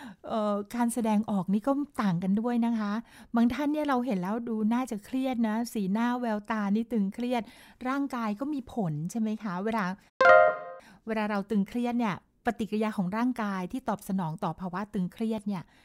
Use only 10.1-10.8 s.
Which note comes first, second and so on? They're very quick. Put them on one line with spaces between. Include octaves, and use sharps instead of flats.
C5 F5 D#5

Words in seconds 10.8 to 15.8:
เวลาเราตึงเครียดเนี่ยปฏิกิริยาของร่างกายที่ตอบสนองต่อภาวะตึงเครียดเนี่ย